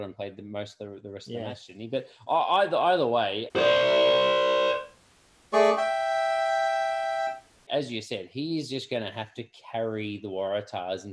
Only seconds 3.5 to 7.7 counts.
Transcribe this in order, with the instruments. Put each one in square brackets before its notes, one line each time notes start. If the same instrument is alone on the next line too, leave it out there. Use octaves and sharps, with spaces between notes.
[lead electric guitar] C5 D5
[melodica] A3 G#4 D5 C#6
E5 G5